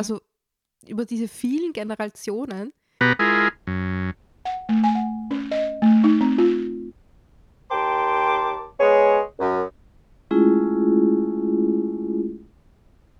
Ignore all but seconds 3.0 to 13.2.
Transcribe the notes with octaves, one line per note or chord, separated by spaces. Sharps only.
B2 B3 G4 B4 A#5
G#3 E4 F4 G#4 A#4
F#2
F#5
A3
G#5
F#5
C#4
D#5
A3
D#4
C4
F4
D#2 A#4 G5 A5 C6 D6
G#3 B3 G#4 C#5
F#2
G#3 A3 C#4 E4 F4 G#4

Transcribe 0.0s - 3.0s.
also über diese vielen Generationen,